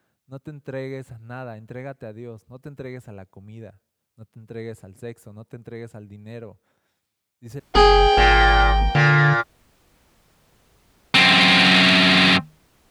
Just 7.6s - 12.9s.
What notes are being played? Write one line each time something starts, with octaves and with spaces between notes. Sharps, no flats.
F#1 G#4 G5
G#1 A#2
A#2 D3
F#2 C4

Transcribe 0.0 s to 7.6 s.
No te entregues a nada, entrégate a Dios, no te entregues a la comida, no te entregues al sexo, no te entregues al dinero. Dice